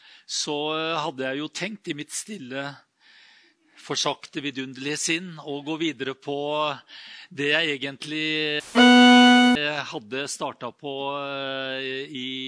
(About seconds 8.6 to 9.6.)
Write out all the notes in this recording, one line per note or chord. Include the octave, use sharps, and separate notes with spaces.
B3 F#5